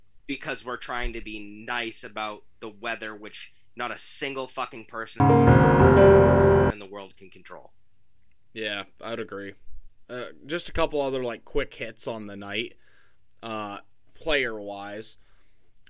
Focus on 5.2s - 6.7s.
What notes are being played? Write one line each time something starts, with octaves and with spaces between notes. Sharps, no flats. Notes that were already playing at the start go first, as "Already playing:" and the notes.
Already playing: G#2 C#3
A#3
G#1
A#3
F1
G3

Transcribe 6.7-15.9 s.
in the world can control Yeah, I'd agree. Uh, just a couple other like quick hits on the night. Uh, player wise,